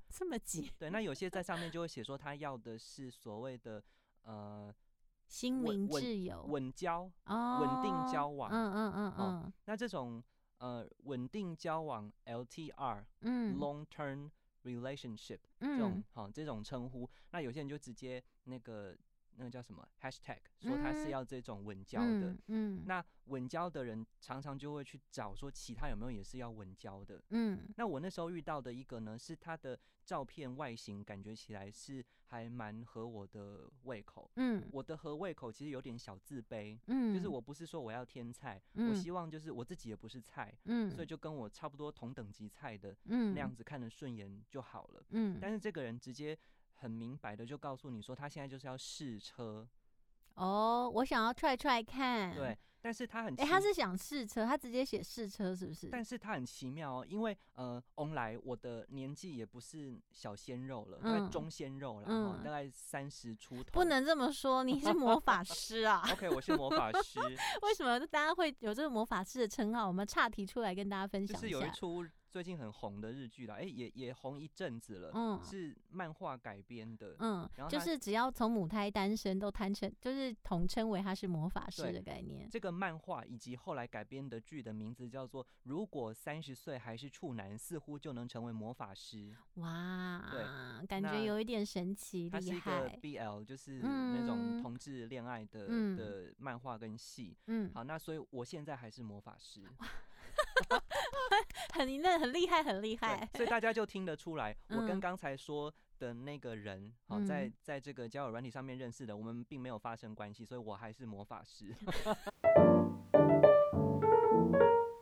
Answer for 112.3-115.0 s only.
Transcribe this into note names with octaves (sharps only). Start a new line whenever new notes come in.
E5
G2 F3 A#3 C#4 D5
E2 D3 G3 D4 D5
E5
D5
G2 D3 A3 C#4
A4
A#4
A4
F2 E3 A#3
C#5
A#4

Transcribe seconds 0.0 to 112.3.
这么急，对，那有些在上面就会写说他要的是所谓的呃心灵稳稳挚友稳交，哦，稳定交往嗯嗯嗯哦嗯那这种 呃稳定交往 LTR、嗯 long term relationship 这种嗯。好、这种称呼，那有些人就直接那个 那个叫什么 hashtag 说他是嗯要这种稳交的。嗯嗯那稳交的人常常就会去找说其他有没有也是要稳交的。嗯那我那时候遇到的一个呢，是他的照片外形感觉起来是还蛮合我的胃口。嗯我的合胃口其实有点小自卑，嗯，就是我不是说我要添菜，嗯我希望就是我自己也不是菜，嗯，所以就跟我差不多同等级菜的嗯那样子看着顺眼就好了。嗯，但是这个人直接很明白的就告诉你说，他现在就是要试车，哦，我想要踹踹看，对，，但是他很哎，奇他是想试车，他直接写试车是不是？但是他很奇妙哦，因为呃，翁来我的年纪也不是小鲜肉了，大概嗯中鲜肉了大概三十出头。不能这么说，你是魔法师啊？OK，我是魔法师，为什么大家会有这个魔法师的称号？我们岔题出来跟大家分享就是有一下。出最近很红的日剧啦，哎、也也红一阵子了，嗯是漫画改编的，嗯然，后就是只要从母胎单身都摊成，就是统称为他是魔法师的概念。这个漫画以及后来改编的剧的名字叫做《如果三十岁还是处男，似乎就能成为魔法师》。哇，对感觉有一点神奇，厉它是一个。BL，就是嗯那种同志恋爱的、嗯的漫画跟戏。嗯，好，那所以我现在还是魔法师。很很那很厉害，很厉害。所以大家就听得出来，我跟嗯刚才说的那个人，好、嗯在在这个交友软体上面认识的，我们并没有发生关系，所以我还是魔法师，